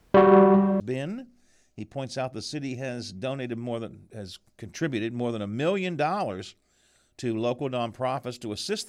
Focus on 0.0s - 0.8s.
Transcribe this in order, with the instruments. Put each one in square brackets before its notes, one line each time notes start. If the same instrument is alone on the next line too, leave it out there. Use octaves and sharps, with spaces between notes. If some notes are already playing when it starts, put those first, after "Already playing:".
[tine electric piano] G3 F#4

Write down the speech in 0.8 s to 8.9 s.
been. He points out the city has donated more than has contributed more than a million dollars to local nonprofits to assist